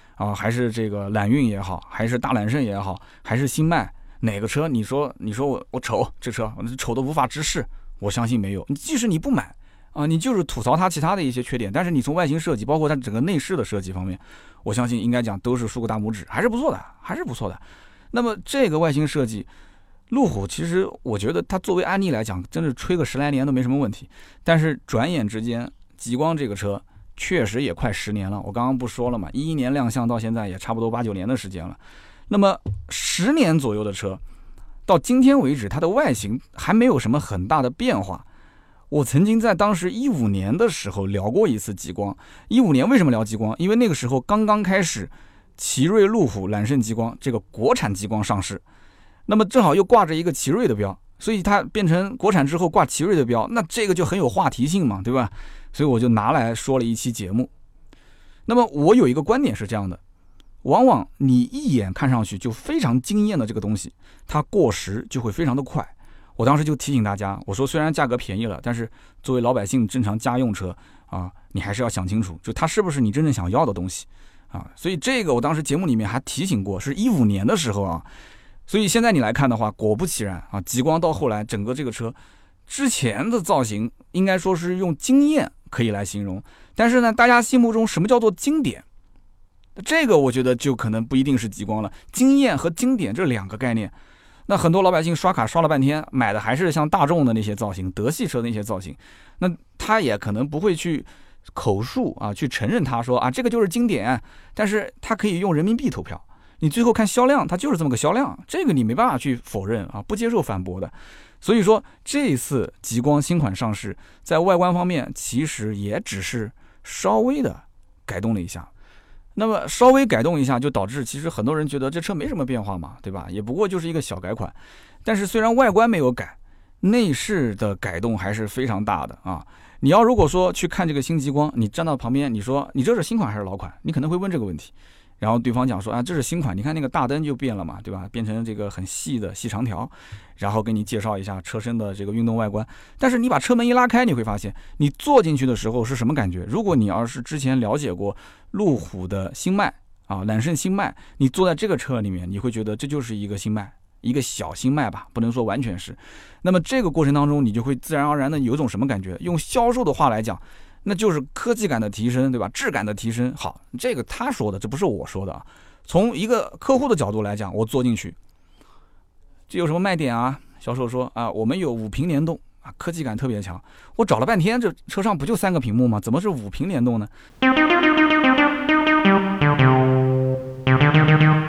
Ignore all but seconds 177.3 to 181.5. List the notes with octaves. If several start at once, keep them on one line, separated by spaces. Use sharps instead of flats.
C4
D#4
F4
D#4
D#4
D#4
C4
D4
D#4
D#4
G3
D3
C3
C3
D3
D#3
D#3
D#3